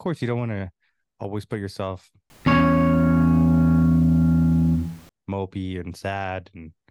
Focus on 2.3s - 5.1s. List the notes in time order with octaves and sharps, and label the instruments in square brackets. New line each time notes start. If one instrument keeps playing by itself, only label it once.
[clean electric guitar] E2 C#4 C#5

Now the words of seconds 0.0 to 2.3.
course, you don't want to always put yourself